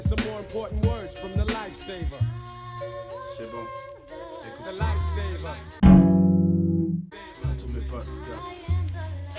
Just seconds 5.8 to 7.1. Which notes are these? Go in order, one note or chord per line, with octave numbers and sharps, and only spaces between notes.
F#2 E3